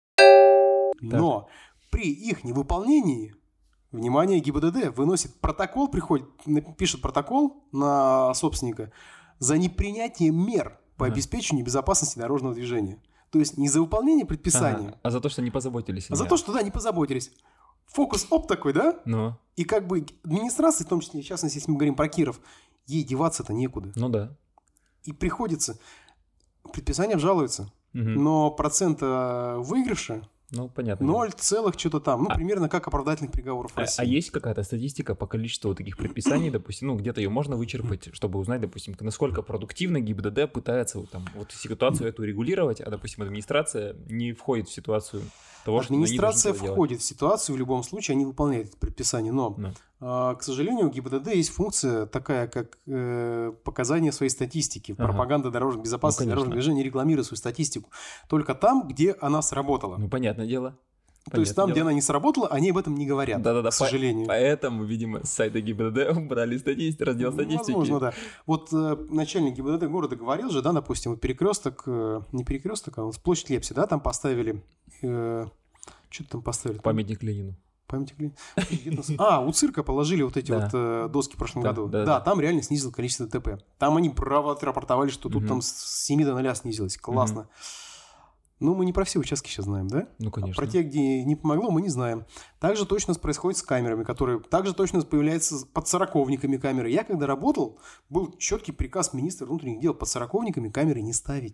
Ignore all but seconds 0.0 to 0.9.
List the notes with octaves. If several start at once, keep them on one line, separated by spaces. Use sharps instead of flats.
G4 C#5 E5 G5 G6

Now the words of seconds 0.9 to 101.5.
Но при их невыполнении, внимание, ГИБДД выносит протокол, приходит, пишет протокол на собственника за непринятие мер по Ага. обеспечению безопасности дорожного движения. То есть не за выполнение предписания, Ага. А за то, что не позаботились. а за то, что, да, не позаботились. Фокус оп такой, да? Ну, И как бы администрации, в том числе, в частности, если мы говорим про Киров, ей деваться-то некуда. ну да. И приходится, предписание обжалуется, Мгм. но процент э, выигрыша Ну, понятно. 0 целых что-то там. Ну, А- примерно как оправдательных приговоров в А, России. а есть какая-то статистика по количеству таких предписаний, допустим, ну, где-то ее можно вычерпать, чтобы узнать, допустим, насколько продуктивно ГИБДД пытается вот, там, вот ситуацию эту регулировать, а, допустим, администрация не входит в ситуацию того, что Администрация входит в ситуацию, в любом случае они выполняют это предписание, но, Ну. А, к сожалению, у ГИБДД есть функция такая, как э, показание своей статистики, Ага. пропаганда дорожной безопасности, Ну, конечно. дорожного движения, рекламирует свою статистику только там, где она сработала. Ну, понятное дело. То есть там, где она не сработала, они об этом не говорят, Да-да-да, к по- сожалению. Поэтому, видимо, с сайта ГИБДД убрали статистику, раздел статистики. Возможно, да. Вот э, начальник ГИБДД города говорил же, да, допустим, вот перекресток, э, не перекресток, а вот площадь Лепси, да, там поставили, что-то там поставили. Памятник Ленину. Памятник ли? Где-то на с- А, у цирка положили вот эти Да. вот э, доски в прошлом Да, году. да, там реально снизил количество ДТП. Там они браво отрапортовали, что тут там с 7 до 0 снизилось. Классно. Ну, мы не про все участки сейчас знаем, да? Ну, А конечно. Про те, где не помогло, мы не знаем. Также точно происходит с камерами, которые также точно появляются под сороковниками камеры. Я когда работал, был четкий приказ министра внутренних дел под сороковниками камеры не ставить.